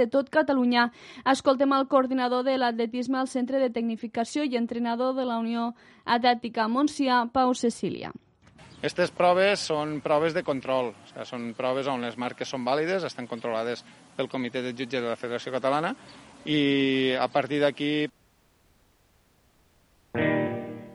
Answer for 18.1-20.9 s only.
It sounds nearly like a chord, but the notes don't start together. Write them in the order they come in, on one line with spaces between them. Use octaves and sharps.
A#2 D#3 G3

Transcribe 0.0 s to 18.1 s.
tot Catalunya. Escoltem el coordinador de l'atletisme al Centre de Tecnificació i entrenador de la Unió Atlètica Montsià, Pau Cecília. Aquestes proves són proves de control, o sigui, són proves on les marques són vàlides, estan controlades pel comitè de jutges de la Federació Catalana i a partir d'aquí